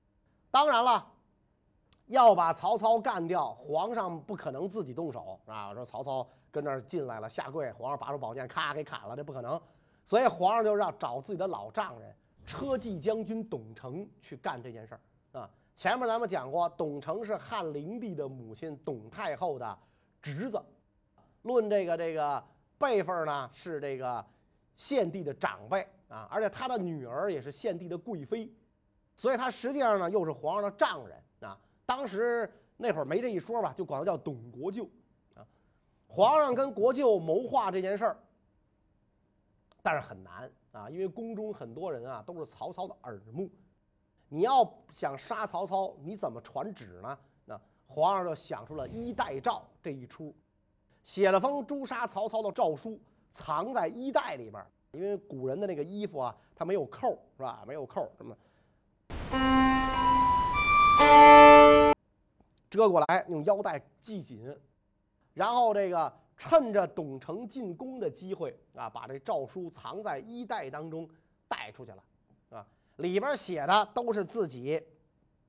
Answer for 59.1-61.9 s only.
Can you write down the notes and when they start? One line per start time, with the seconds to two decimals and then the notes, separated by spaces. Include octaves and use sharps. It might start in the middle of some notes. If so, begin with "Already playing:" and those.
59.32 C4
59.95 B5
60.54 D6
60.99 D4 A4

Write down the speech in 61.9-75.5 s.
遮过来，用腰带系紧。然后这个趁着董承进宫的机会啊，把这诏书藏在衣带当中带出去了。啊，里边写的都是自己